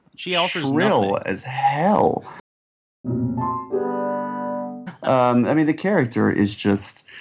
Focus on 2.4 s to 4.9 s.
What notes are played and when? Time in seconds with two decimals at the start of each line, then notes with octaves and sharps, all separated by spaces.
3.04 F1 B1 A#2
3.37 A5 C6
3.71 D3 G3 B3 G4 G#4 B4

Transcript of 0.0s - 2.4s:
She offers shrill nothing. as hell.